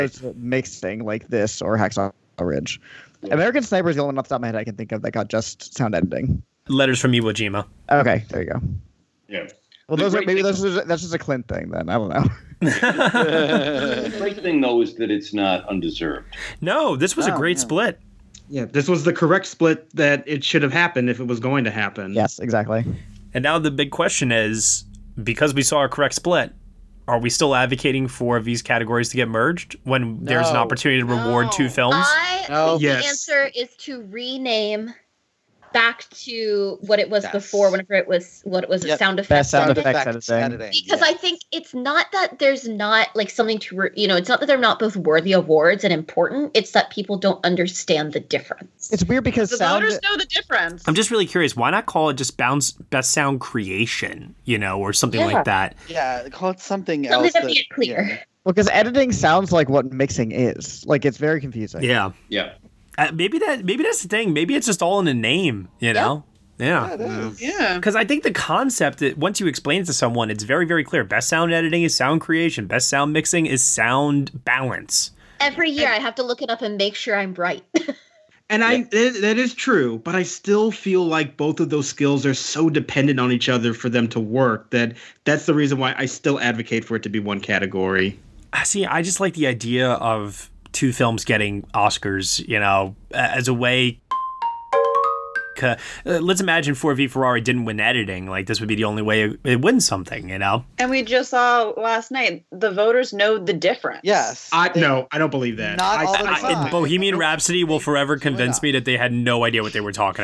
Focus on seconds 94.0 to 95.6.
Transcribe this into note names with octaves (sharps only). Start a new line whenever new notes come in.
C6
A#5
A#4 C#5 G5 C6
C6
C#6
D#6
G6